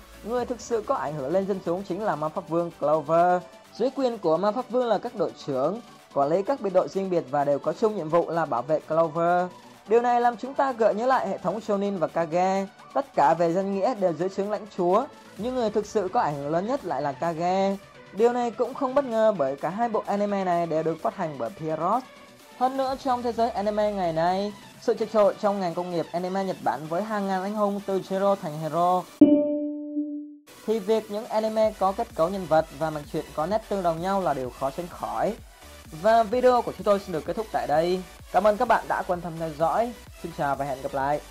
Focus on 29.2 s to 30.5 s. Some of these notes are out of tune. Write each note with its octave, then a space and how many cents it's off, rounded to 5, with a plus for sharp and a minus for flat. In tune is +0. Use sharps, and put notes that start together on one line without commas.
D4 +10